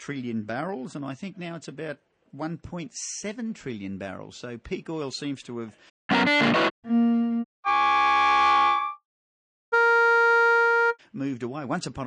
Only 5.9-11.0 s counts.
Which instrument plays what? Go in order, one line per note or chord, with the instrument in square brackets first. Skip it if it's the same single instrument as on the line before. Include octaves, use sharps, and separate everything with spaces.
[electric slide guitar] F#2 B3 C#4 F4 A#4 A#5
D4
A#2 D3 G#3 A#3
E4 F#4 B4 C#5 D#5
[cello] A#3
[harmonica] G#5 C#6 D6
[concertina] A#4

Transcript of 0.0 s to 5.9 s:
trillion barrels, and I think now it's about 1.7 trillion barrels. So peak oil seems to have